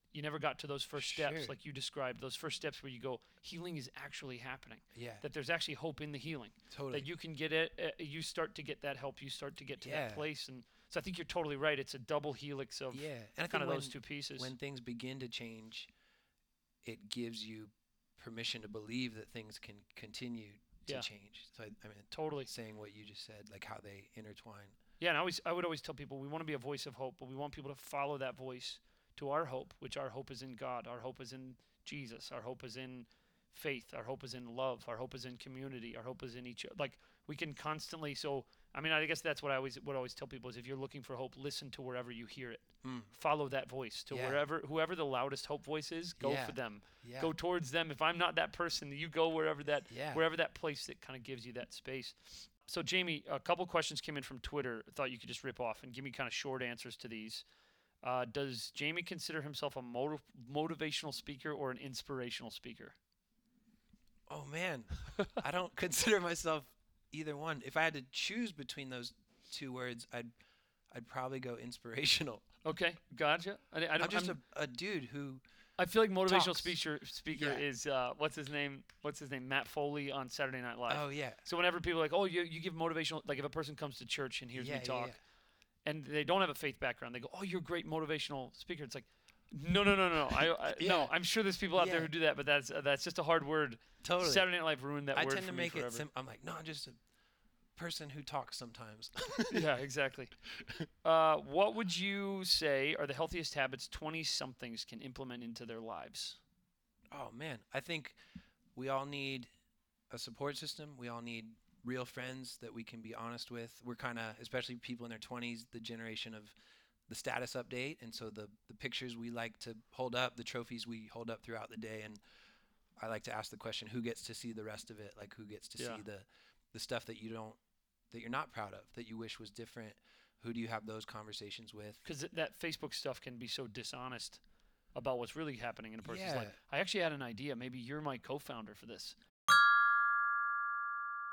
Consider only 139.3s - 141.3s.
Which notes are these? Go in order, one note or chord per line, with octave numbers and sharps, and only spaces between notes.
D6 F6 G#6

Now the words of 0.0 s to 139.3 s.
you never got to those first steps Sure. like you described those first steps where you go healing is actually happening Yeah. that there's actually hope in the healing Totally. that you can get it uh, you start to get that help you start to get to that place and so i think you're totally right it's a double helix of yeah. And kind of when, those two pieces when things begin to change, it gives you permission to believe that things can continue to Yeah. change. So I, I mean, totally saying what you just said, like how they intertwine. Yeah, and I always I would always tell people we want to be a voice of hope, but we want people to follow that voice to our hope, which our hope is in God, our hope is in Jesus, our hope is in faith, our hope is in love, our hope is in community, our hope is in each like we can constantly so I mean I guess that's what I always what I always tell people is if you're looking for hope, listen to wherever you hear it. Mm. Follow that voice to Yeah. wherever whoever the loudest hope voice is, go Yeah. for them. Yeah. Go towards them. If I'm not that person, you go wherever that Yeah. wherever that place that kind of gives you that space. So Jamie, a couple questions came in from Twitter. Thought you could just rip off and give me kind of short answers to these. Uh, does Jamie consider himself a motiv- motivational speaker or an inspirational speaker? Oh man, I don't consider myself either one. If I had to choose between those two words, I'd I'd probably go inspirational. Okay, gotcha. I, I I'm just I'm- a, a dude who I feel like motivational talks. speaker speaker Yeah. is uh, what's his name? What's his name? Matt Foley on Saturday Night Live. oh yeah So whenever people are like, oh, you, you give motivational, like if a person comes to church and hears Yeah, me talk, yeah. and they don't have a faith background, they go, oh, you're a great motivational speaker. It's like, no, no, no, no. I, I no, I'm sure there's people out there who do that, but that's uh, that's just a hard word. totally. Saturday Night Live ruined that I word I tend to make it. Sim- I'm like, no, I'm just a person who talks sometimes. yeah, exactly. Uh, what would you say are the healthiest habits 20 somethings can implement into their lives? oh man, I think we all need a support system. We all need real friends that we can be honest with. We're kind of, especially people in their 20s, the generation of the status update, and so the the pictures we like to hold up, the trophies we hold up throughout the day, and I like to ask the question, who gets to see the rest of it? Like who gets to Yeah. see the the stuff that you don't that you're not proud of, that you wish was different? Who do you have those conversations with? Because that Facebook stuff can be so dishonest about what's really happening in a person's Yeah. life. I actually had an idea. Maybe you're my co-founder for this.